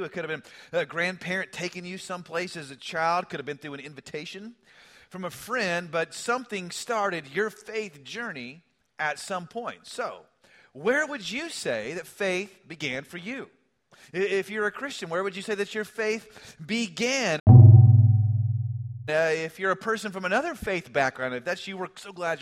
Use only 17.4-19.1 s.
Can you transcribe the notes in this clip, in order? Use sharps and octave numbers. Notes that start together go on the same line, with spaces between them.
G#2 B2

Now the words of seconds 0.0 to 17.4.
It could have been a grandparent taking you someplace as a child. Could have been through an invitation from a friend, but something started your faith journey at some point. So, where would you say that faith began for you? If you're a Christian, where would you say that your faith began?